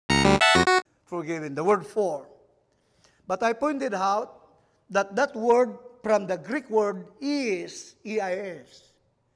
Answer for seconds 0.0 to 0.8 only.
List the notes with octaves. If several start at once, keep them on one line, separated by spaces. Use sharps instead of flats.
C#2 A#5 C#7
D2 G3
E5 F#5 A5
F2 F#4 A#6
F#4